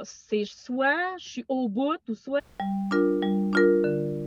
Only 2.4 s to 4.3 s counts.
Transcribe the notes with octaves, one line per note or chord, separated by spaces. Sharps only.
G3
D4 F4 A#4
G3
D4 F4 A#4
D3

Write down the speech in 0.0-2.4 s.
C'est soit je suis au bout ou soit